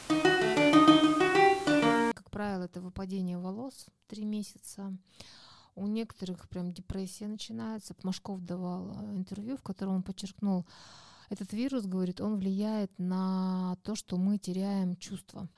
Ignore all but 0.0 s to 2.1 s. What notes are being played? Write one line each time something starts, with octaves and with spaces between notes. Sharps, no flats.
D#4
F#4
A3
D4
D#4
D#4
D#4
F#4
G4
D4
A#3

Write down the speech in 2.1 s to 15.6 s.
Как правило, это выпадение волос три месяца. У некоторых прям депрессия начинается. Машков давал э, интервью, в котором он подчеркнул, этот вирус, говорит, он влияет на то, что мы теряем чувства.